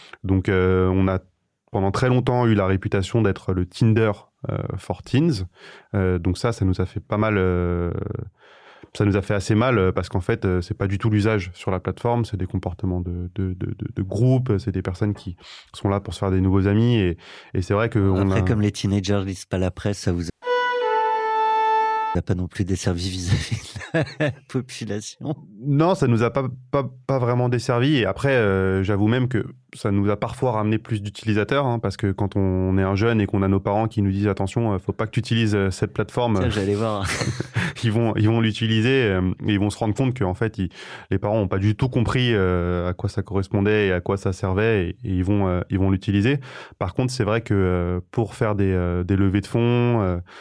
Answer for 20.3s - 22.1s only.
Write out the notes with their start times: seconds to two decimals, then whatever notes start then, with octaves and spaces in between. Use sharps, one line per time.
20.44 B4
20.86 A4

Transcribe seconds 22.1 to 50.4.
a pas non plus desservi vis-à-vis de la population? Non, ça nous a pas pas, pas vraiment desservi et après, euh, j'avoue même que ça nous a parfois ramené plus d'utilisateurs hein, parce que quand on est un jeune et qu'on a nos parents qui nous disent attention, faut pas que tu utilises cette plateforme. J'allais voir. ils vont ils vont l'utiliser et ils vont se rendre compte qu'en fait les parents ont pas du tout compris euh, à quoi ça correspondait et à quoi ça servait et, ils vont euh, ils vont l'utiliser. Par contre, c'est vrai que euh, pour faire des, des levées de fonds,